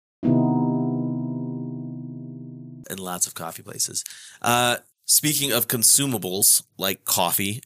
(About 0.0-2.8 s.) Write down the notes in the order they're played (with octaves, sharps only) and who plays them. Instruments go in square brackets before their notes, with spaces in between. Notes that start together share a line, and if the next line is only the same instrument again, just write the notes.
[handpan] C3 D#3 B3 D#4 E4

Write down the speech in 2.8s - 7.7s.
and lots of coffee places. Uh, speaking of consumables like coffee,